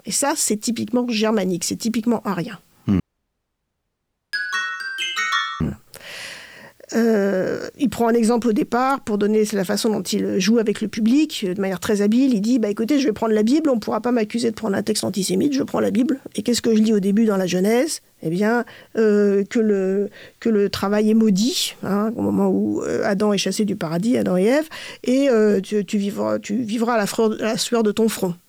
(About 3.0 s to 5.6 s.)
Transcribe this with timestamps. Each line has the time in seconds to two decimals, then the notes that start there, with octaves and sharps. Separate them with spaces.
4.33 F#6 G#6
4.53 C#6 E6 F#6 A#6 E7
4.80 G6
4.98 C7 D#7 E7 F#7 G7
5.16 D#6 E6 F#6 A#6 C7 C#7
5.32 C#6 D6 E6 F6 A6 A#6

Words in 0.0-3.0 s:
Et ça, c'est typiquement germanique, c'est typiquement arien. Mmh.